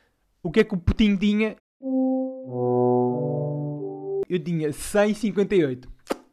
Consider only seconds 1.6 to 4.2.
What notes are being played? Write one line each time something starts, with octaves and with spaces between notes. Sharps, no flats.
C4
B2
D3
G4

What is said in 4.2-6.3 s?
Eu tinha 158.